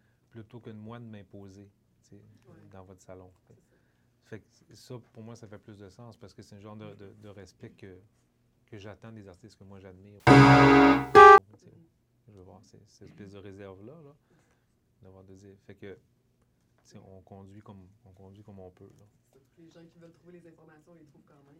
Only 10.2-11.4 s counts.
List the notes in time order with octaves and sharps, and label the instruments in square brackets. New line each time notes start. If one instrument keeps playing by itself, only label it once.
[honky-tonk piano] C2 C#3
[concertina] G4 [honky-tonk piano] G#4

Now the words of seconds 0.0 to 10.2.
plutôt que de moi de m'imposer dans votre salon. Fait que ça, pour moi, ça fait plus de sens parce que c'est un genre de respect que, que j'attends des artistes que moi j'admire.